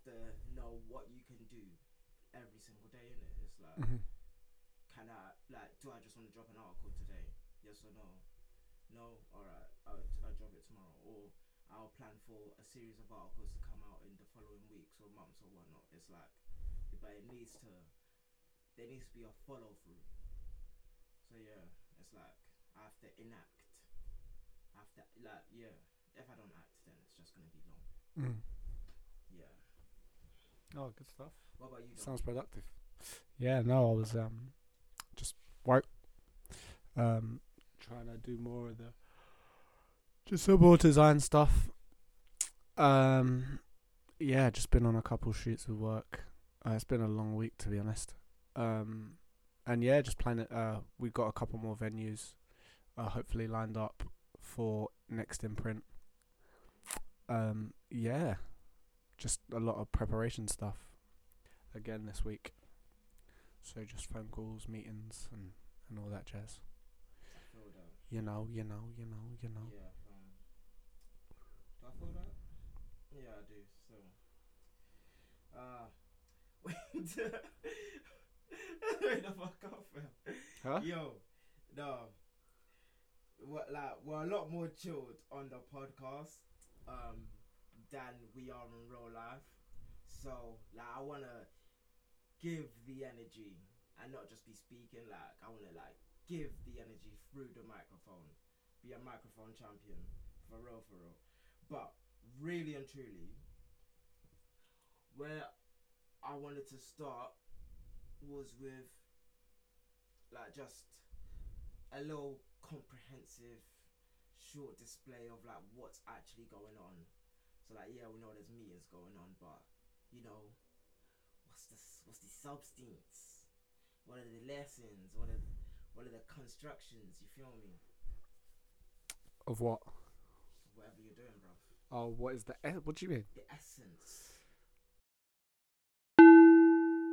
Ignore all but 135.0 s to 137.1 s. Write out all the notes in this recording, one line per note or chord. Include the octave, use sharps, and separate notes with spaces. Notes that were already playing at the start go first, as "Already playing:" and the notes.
E4